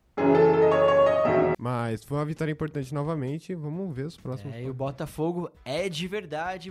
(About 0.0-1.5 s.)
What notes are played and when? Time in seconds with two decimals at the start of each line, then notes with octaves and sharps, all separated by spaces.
0.17 F#1 F#2 E3 G#4
0.35 A4
0.53 A4
0.62 D#5
0.71 C#5
0.88 C#5
1.06 D#5
1.24 E1 D#2 D#3 F#3 E5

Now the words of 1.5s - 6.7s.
Mas foi uma vitória importante novamente. Vamos ver os próximos. É, e o Botafogo é de verdade.